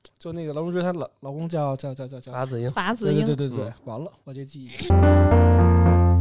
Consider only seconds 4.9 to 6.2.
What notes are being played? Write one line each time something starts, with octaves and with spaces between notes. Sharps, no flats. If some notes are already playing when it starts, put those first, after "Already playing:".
Already playing: F2 G3
D4
F2 A#3
F3
F3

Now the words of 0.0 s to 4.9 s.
就那个劳荣枝她老老公叫叫叫叫叫，法子英，法子英对英，对对对嗯，完了，我这记忆